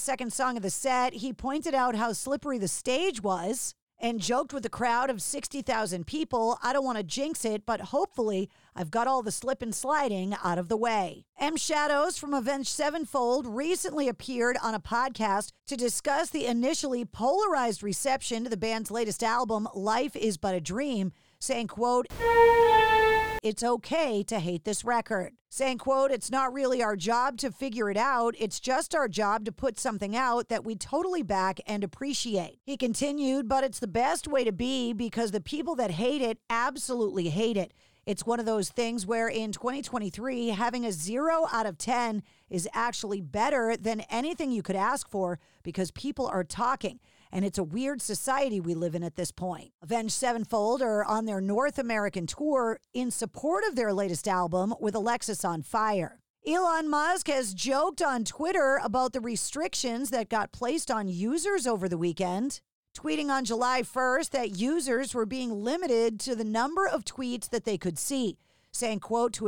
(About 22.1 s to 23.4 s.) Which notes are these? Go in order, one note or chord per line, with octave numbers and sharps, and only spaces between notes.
A#4
A4